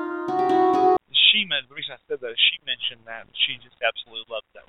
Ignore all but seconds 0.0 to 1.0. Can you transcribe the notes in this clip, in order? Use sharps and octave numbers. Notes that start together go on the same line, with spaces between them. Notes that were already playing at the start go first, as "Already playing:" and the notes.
Already playing: D#4 F4
F#4
G4
E4 F#4
F#4 G#4